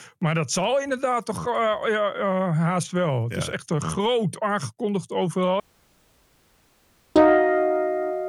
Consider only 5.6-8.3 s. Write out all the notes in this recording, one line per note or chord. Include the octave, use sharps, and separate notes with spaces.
D#4 F#4 D#5 F5